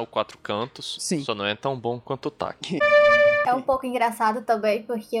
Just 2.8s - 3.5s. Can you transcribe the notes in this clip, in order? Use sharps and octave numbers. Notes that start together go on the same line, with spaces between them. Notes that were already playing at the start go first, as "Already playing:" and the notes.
Already playing: D5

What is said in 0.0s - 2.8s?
O Quatro Cantos. Sim. Só não é tão bom quanto o TAC.